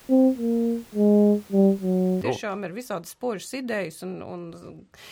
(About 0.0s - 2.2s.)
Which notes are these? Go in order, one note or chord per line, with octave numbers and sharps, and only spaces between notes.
C4
A#3
G#3
G3
F#3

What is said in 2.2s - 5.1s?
tiešām ir visādas spožas idejas un, un